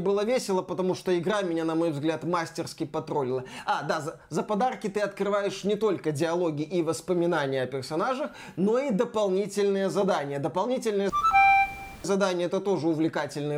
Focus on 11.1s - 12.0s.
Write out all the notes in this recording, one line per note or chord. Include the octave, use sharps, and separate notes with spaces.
D6
E6
G5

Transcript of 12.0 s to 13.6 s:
задания это тоже увлекательные